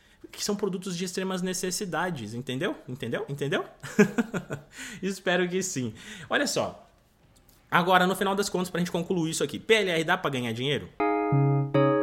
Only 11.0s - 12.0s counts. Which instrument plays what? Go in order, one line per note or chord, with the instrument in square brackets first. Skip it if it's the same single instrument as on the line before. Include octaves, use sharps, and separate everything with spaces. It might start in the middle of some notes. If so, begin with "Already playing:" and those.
Already playing: [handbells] D#4 G#4 F5 G#5
[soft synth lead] C#3
[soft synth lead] C#3 [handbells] D#4 G#4 C#5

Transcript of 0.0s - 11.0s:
Que são produtos de extremas necessidades, entendeu? Entendeu? Entendeu? Espero que sim. Olha só. Agora, no final das contas, pra gente concluir isso aqui, PLR dá para ganhar dinheiro?